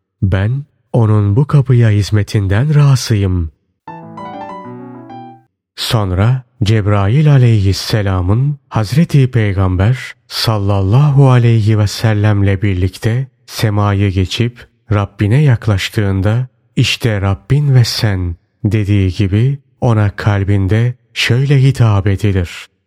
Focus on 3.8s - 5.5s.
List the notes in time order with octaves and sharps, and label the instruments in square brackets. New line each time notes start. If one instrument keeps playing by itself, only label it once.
[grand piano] E3 A5
A2
G3 B5
F#5
D4 G5
A5
F#3 B5
B2
C#4
E4
B2 G5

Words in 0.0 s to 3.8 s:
Ben onun bu kapıya hizmetinden razıyım.